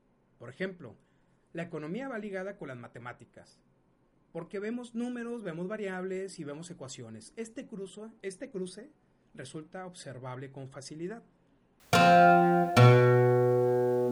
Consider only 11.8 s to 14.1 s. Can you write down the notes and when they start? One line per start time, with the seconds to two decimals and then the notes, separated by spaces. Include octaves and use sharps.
11.93 F3 C4
12.77 B2